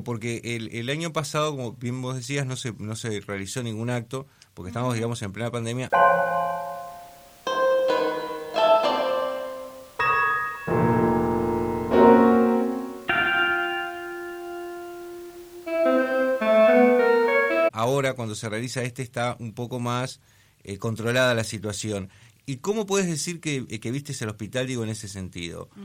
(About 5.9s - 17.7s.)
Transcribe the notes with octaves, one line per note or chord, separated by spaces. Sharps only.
C5 C#5 F5 G#5 A5 C6
C5
D#3 B4
A4 E5 F5
C4 C5 D5
C#6 D#6 G#6 A#6 E7
F1 A#2
A#3 C4 C#4 F#4 A#4
F4 F5 G5
E4
C4
C5
A3
B3
A#4
C#5
E4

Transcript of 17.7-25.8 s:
Ahora, cuando se realiza este, está un poco más eh, controlada la situación. ¿Y cómo puedes decir que, eh, que viste el hospital, digo, en ese sentido?